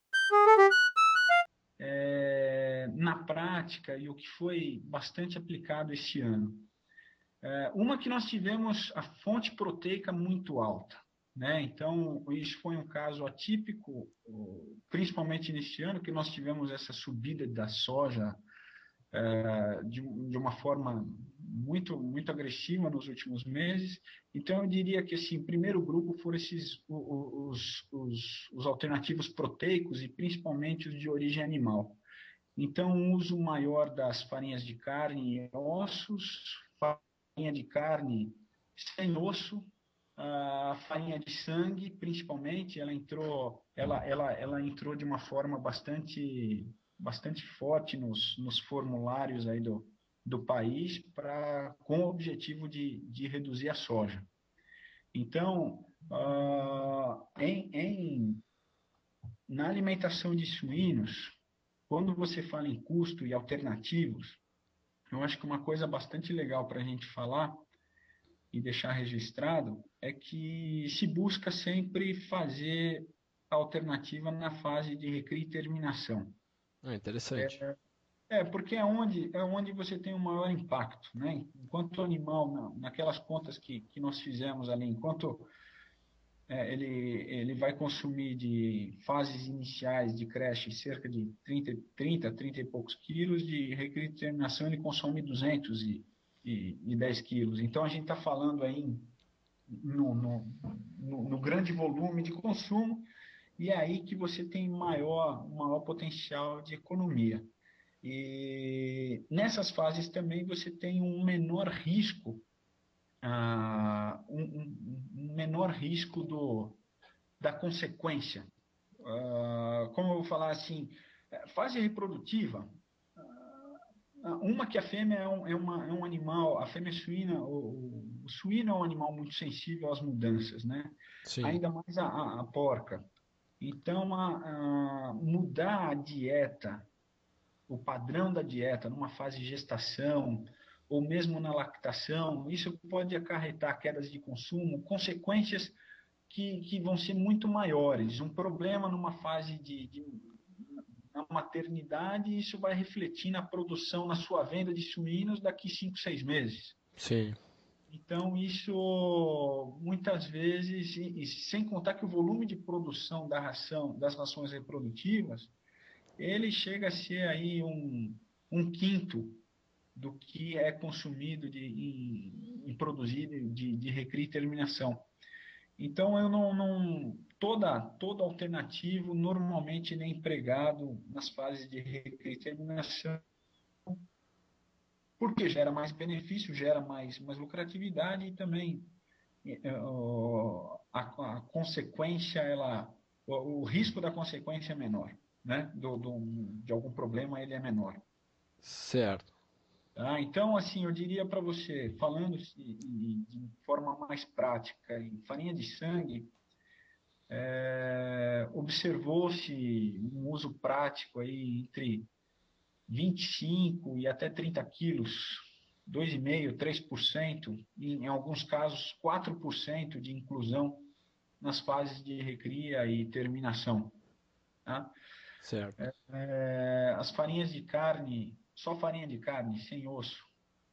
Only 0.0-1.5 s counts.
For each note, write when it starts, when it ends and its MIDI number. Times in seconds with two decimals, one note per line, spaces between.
0.14 0.29 91
0.32 0.45 68
0.46 0.54 69
0.58 0.66 67
0.71 0.87 90
0.97 1.14 88
1.15 1.28 90
1.30 1.40 77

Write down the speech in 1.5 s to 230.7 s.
é, na prática, e o que foi bastante aplicado esse ano? É, uma que nós tivemos a fonte proteica muito alta. Né? Então, isso foi um caso atípico, principalmente neste ano, que nós tivemos essa subida da soja é, de, de, uma forma muito muito agressiva nos últimos meses. Então eu diria que assim, primeiro grupo foram esses os, os, os alternativos proteicos e principalmente os de origem animal. Então o uso maior das farinhas de carne e ossos, farinha de carne sem osso, a farinha de sangue, principalmente, ela entrou, ela, ela, ela entrou de uma forma bastante bastante forte nos, nos formulários aí do, do país para com o objetivo de, de reduzir a soja. Então, uh, em, em, na alimentação de suínos, quando você fala em custo e alternativos, eu acho que uma coisa bastante legal para a gente falar e deixar registrado é que se busca sempre fazer a alternativa na fase de recria e terminação. Ah, interessante. É, é, porque é onde, é onde você tem o maior impacto. Né? Enquanto animal, naquelas contas que, que nós fizemos ali, enquanto é, ele, ele vai consumir de fases iniciais de creche cerca de 30, 30, 30 e poucos quilos, de recriterminação ele consome 210 quilos. Então a gente está falando aí no, no, no, no grande volume de consumo e é aí que você tem maior, maior potencial de economia. E nessas fases também você tem um menor risco, uh, um, um, menor risco do, da consequência. Uh, como eu vou falar assim, fase reprodutiva, uh, uma que a fêmea é um, é uma, é um animal, a fêmea suína, o, o, suíno é um animal muito sensível às mudanças, né? Sim. Ainda mais a, a porca. Então, a, a, mudar a dieta, o padrão da dieta numa fase de gestação, ou mesmo na lactação, isso pode acarretar quedas de consumo, consequências que, que vão ser muito maiores. Um problema numa fase de, de na maternidade, isso vai refletir na produção, na sua venda de suínos daqui 5, 6 meses. Sim. Então, isso muitas vezes, e, sem contar que o volume de produção da ração, das rações reprodutivas, ele chega a ser aí um, um quinto do que é consumido de, e, e produzido de, de recria e terminação. Então, eu não, não toda toda alternativo normalmente é empregado nas fases de recria e terminação porque gera mais benefício, gera mais, mais lucratividade e também uh, a, a, consequência, ela, o, o, risco da consequência é menor, né? Do, do, de algum problema ele é menor. Certo. Tá? Então, assim, eu diria para você, falando de, de, forma mais prática, em farinha de sangue, é, observou-se um uso prático aí entre 25 e até 30 quilos, 2,5%, 3%, e em alguns casos 4% de inclusão nas fases de recria e terminação. Tá? Certo. É, é, as farinhas de carne só farinha de carne, sem osso.